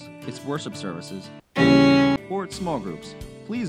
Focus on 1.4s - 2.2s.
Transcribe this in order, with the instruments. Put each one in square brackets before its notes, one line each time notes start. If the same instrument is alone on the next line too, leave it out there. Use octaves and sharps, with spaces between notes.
[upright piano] D#2 C#3 E3 G3 [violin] C#4